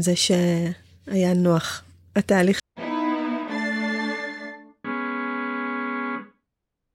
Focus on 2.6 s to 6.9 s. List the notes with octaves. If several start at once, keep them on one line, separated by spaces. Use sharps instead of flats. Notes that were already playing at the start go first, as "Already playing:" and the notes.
B3 D#4 E4
A3 D4 A6 C7
G#3 B3 C#4